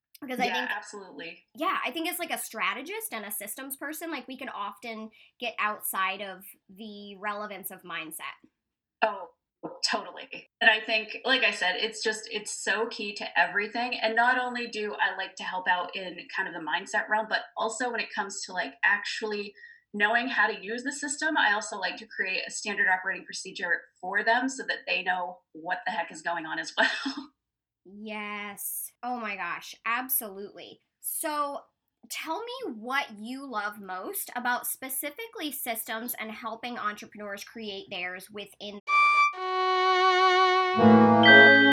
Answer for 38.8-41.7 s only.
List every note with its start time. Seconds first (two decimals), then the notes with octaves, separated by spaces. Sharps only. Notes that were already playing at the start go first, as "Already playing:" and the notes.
38.90 D6
39.39 F#4
40.78 A2 E3 A#3
41.23 C#4 G#4 G6 B6 G7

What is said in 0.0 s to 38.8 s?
because I think absolutely. Yeah, I think as like a strategist and a systems person, like we can often get outside of the relevance of mindset. Oh, Totally. And I think, like I said, it's just, it's so key to everything. And not only do I like to help out in kind of the mindset realm, but also when it comes to like actually knowing how to use the system, I also like to create a standard operating procedure for them so that they know what the heck is going on as well. Yes. Oh my gosh, absolutely. So, tell me what you love most about specifically systems and helping entrepreneurs create theirs within